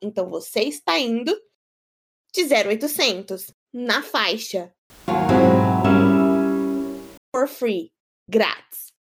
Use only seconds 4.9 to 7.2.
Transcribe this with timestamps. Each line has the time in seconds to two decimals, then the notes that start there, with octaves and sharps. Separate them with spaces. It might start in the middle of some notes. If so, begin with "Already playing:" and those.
5.08 D#2 F#3 F4
5.29 G#2 B2 F#3 G#3 C4 E4
5.84 G3 C#4 E4 A#4 E5